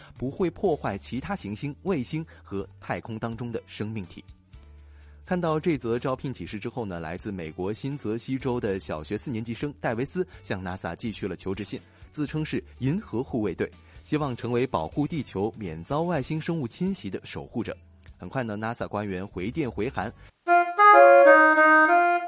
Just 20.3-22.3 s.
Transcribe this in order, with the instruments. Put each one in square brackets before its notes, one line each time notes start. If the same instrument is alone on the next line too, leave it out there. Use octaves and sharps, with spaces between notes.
[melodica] F4
G#4
[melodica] F4 [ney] C#5
[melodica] D#4
D#4
F4